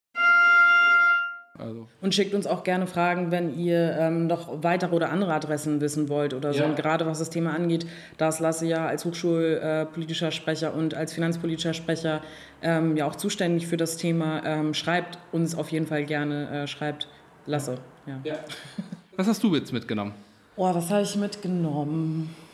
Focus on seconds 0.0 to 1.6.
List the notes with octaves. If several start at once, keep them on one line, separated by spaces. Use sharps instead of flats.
F5